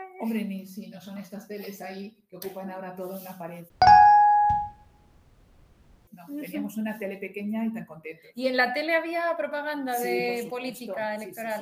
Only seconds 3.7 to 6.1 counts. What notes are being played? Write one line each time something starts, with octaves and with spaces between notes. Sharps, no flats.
F#5
G#5